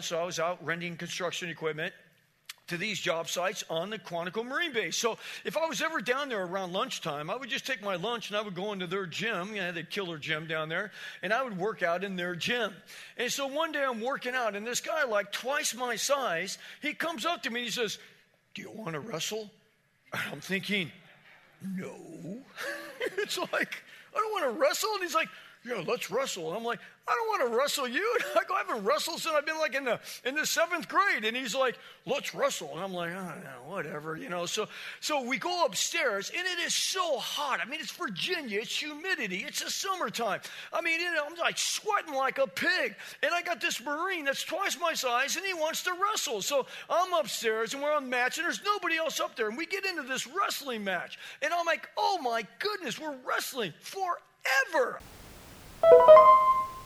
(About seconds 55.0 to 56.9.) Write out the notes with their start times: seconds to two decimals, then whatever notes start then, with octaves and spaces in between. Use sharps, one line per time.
55.83 E5
55.92 B4
56.00 B5
56.08 D#5
56.16 C6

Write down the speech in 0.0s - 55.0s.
So I was out renting construction equipment, to these job sites on the Quantico Marine Base. So if I was ever down there around lunchtime, I would just take my lunch and I would go into their gym. You know, the killer gym down there, and I would work out in their gym. And so one day I'm working out, and this guy, like twice my size, he comes up to me and he says, Do you want to wrestle? And I'm thinking, No. it's like, I don't want to wrestle. And he's like, yeah, let's wrestle. And I'm like, I don't want to wrestle you. I go, I haven't wrestled since I've been like in the in the seventh grade. And he's like, let's wrestle. And I'm like, oh, no, whatever, you know. So so we go upstairs, and it is so hot. I mean, it's Virginia, it's humidity, it's the summertime. I mean, you know, I'm like sweating like a pig. And I got this Marine that's twice my size, and he wants to wrestle. So I'm upstairs, and we're on match, and there's nobody else up there. And we get into this wrestling match, and I'm like, oh my goodness, we're wrestling for ever.